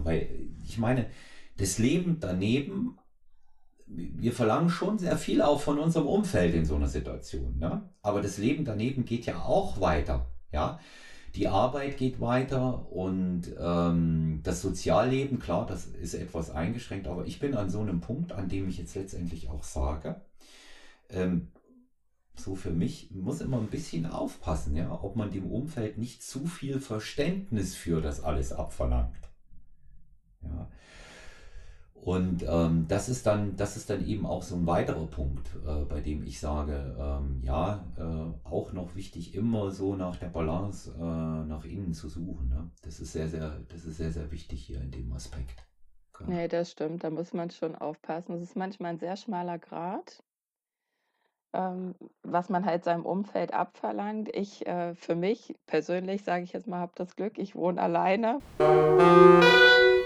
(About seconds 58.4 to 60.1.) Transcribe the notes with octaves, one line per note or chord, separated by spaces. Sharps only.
D#3 F#4
F3
B4